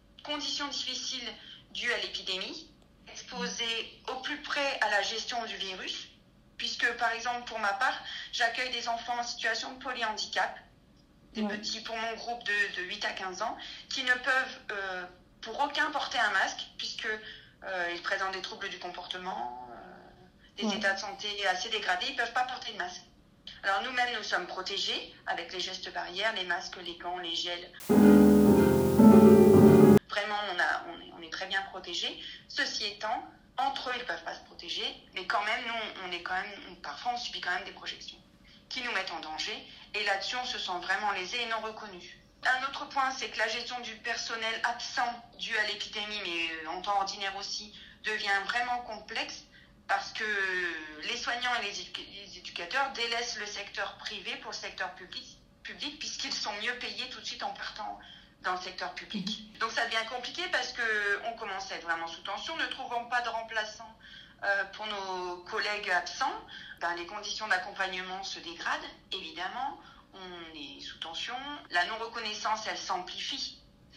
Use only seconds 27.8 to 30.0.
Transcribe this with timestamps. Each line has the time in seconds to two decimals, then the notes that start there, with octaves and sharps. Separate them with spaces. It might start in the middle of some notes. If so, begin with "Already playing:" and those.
27.89 D#2 D#3 G#3 B3 D4 G#4
28.44 F2 C3 D#3 G3
28.98 G2 D#3 G#3 A3 C#4 A4
29.12 G4
29.26 G4
29.40 G4
29.53 G#1 F#2 D3 F#3 A3 G4
29.80 G#3 G#4